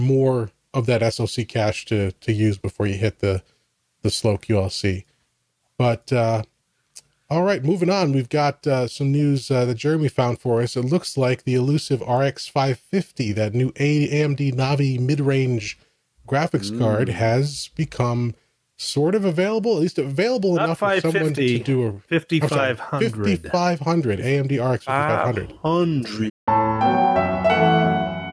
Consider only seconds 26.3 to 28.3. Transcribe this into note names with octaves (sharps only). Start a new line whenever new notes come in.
A2 A5
F#3 B3 G5
F#2 E5
E5
E3 A3 F#5
F#2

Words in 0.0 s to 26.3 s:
more of that SLC cache to to use before you hit the the slow QLC. But uh, all right, moving on. We've got uh, some news uh, that Jeremy found for us. It looks like the elusive RX 550, that new AMD Navi mid range graphics mm. card, has become sort of available, at least available Not enough for someone to do a 5500. 5500 AMD RX 5500.